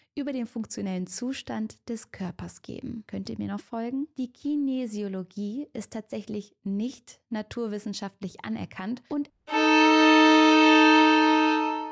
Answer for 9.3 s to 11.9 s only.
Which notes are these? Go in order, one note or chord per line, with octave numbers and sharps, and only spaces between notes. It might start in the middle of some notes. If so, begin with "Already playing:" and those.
D#4 A4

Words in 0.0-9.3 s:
über den funktionellen Zustand des Körpers geben. Könnt ihr mir noch folgen? Die Kinesiologie ist tatsächlich nicht naturwissenschaftlich anerkannt und